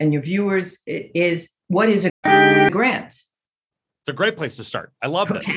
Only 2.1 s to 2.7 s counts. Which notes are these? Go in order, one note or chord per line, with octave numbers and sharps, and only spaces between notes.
D3 G#3 D#4 G4